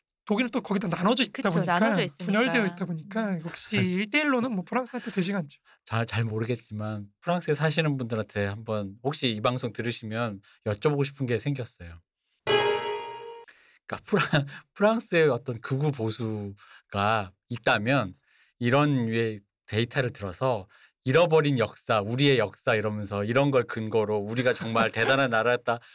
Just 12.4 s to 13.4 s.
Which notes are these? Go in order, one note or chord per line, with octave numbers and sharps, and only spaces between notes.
A3 G#4 G#5
A#4